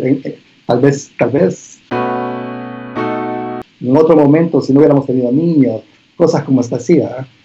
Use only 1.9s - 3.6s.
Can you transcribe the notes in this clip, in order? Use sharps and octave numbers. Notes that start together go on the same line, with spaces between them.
B2 A3 C#4 F#4 B4
B2 A3 D#4 F#4 A4